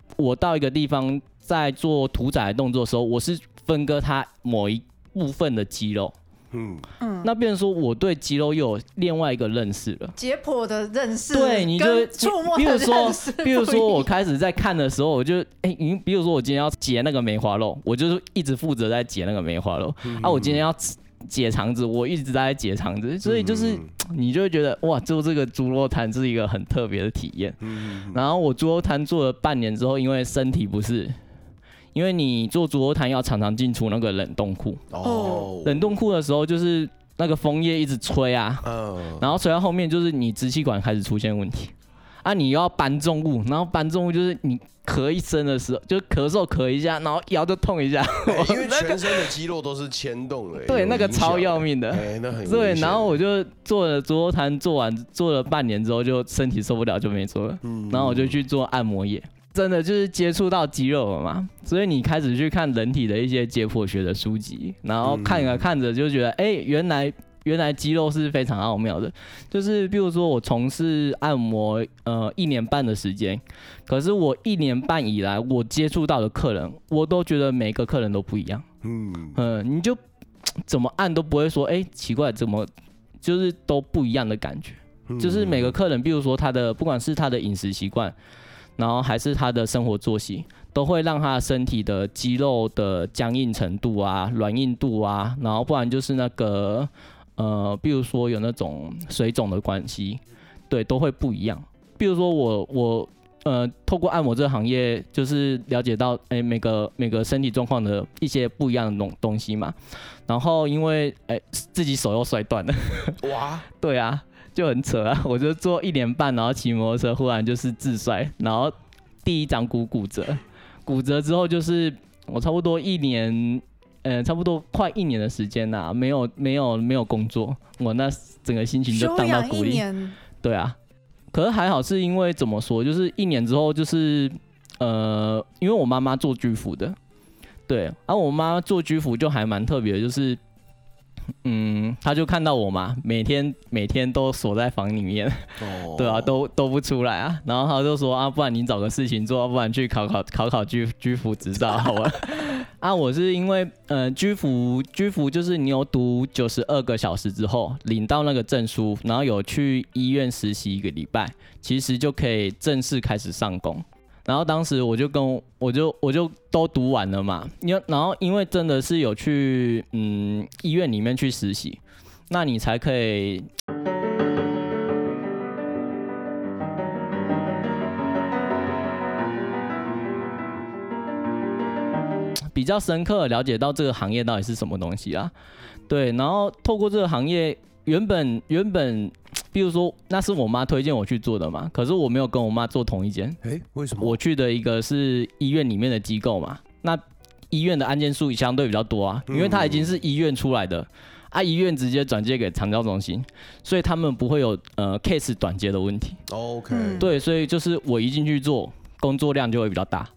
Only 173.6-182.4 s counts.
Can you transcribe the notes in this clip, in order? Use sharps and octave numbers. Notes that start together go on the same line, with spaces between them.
D3
F#3
A3
D3
D3
F#3
A3
D3
B2
G3
B3
D4
B2
G3
B3
D4
G2
D#3
F#3
A#3
G2
D#3
F#3
A#3
F#2
C#3
F#3
B3
F#2
C#3
F#3
B3
A#2
G3
B3
E4
A#2
G3
B3
E4
A#2
G3
A#3
D4
A#2
G3
A#3
D4
D#3
G3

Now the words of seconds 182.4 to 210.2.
比较深刻了解到这个行业到底是什么东西啊？对，然后透过这个行业，原本原本，比如说那是我妈推荐我去做的嘛，可是我没有跟我妈做同一间，诶，为什么？我去的一个是医院里面的机构嘛，那医院的案件数相对比较多啊，因为它已经是医院出来的。啊，医院直接转接给长照中心，所以他们不会有呃 case 短接的问题。OK，对，所以就是我一进去做，工作量就会比较大。